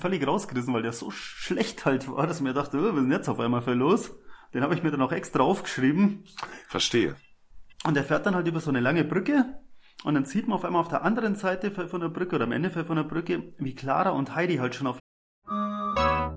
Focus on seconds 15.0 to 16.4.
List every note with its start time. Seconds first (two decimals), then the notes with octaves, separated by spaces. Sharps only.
15.49 G#3 D6 D#6
15.97 D#2 B3 C#5 E6